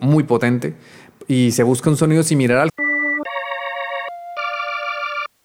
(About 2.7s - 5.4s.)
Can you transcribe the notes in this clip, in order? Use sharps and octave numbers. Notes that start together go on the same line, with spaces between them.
D4 B6
C#5 F5 A#5
D5 D6 F6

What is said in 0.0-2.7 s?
muy potente, y se busca un sonido similar al